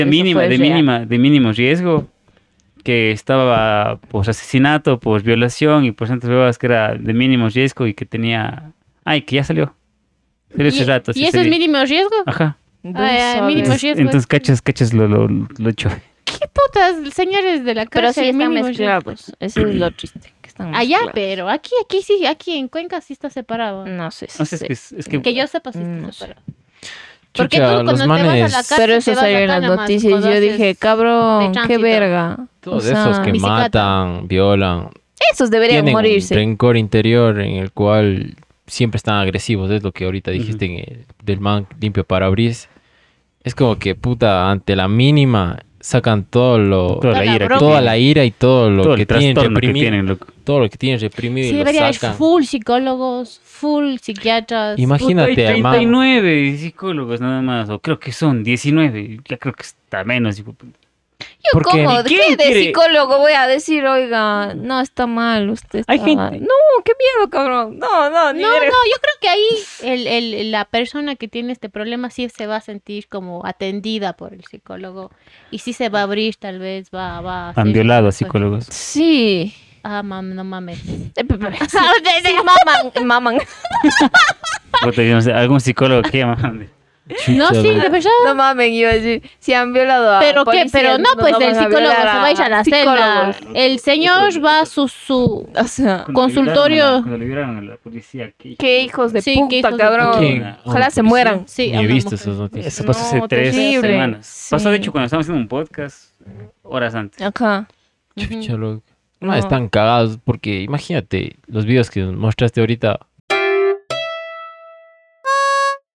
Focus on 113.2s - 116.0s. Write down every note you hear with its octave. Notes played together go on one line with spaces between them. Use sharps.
F4 G4 E5
E5
C#5